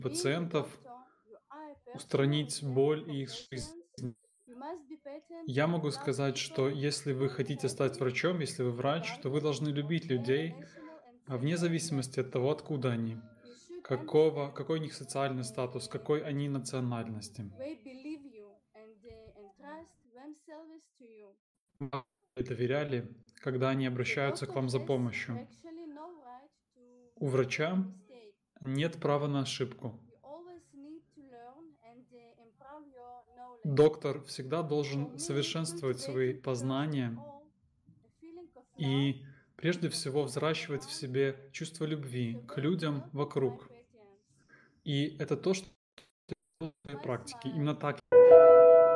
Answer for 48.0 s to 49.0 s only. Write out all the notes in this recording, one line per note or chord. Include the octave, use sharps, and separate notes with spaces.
B4
E5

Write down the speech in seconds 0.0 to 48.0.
пациентов, устранить боль и их жизнь. Я могу сказать, что если вы хотите стать врачом, если вы врач, то вы должны любить людей, а вне зависимости от того, откуда они, какого, какой у них социальный статус, какой они национальности. Доверяли, когда они обращаются к вам за помощью. У врача нет права на ошибку. Доктор всегда должен совершенствовать свои познания и прежде всего взращивать в себе чувство любви к людям вокруг. И это то, что в практике. Именно так